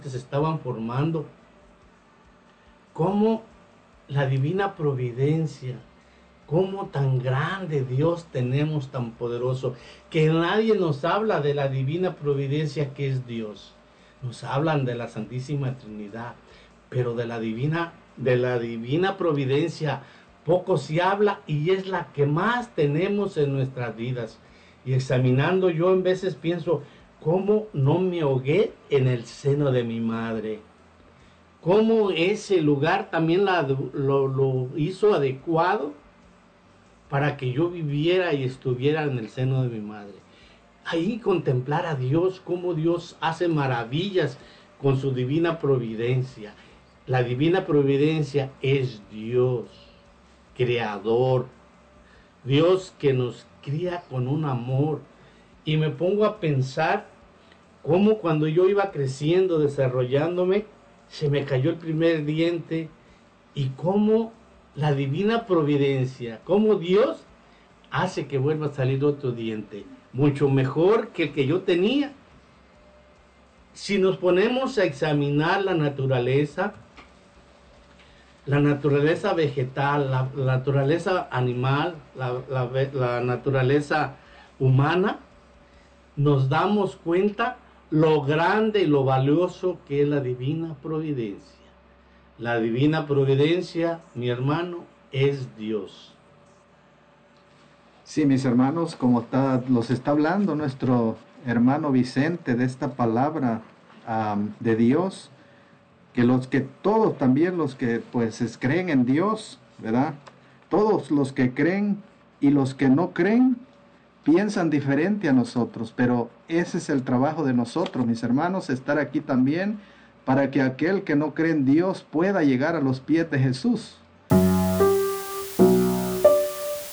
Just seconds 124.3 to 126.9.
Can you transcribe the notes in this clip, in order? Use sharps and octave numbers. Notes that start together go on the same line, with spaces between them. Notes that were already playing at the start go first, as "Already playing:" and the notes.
F#2
G4
B1
D5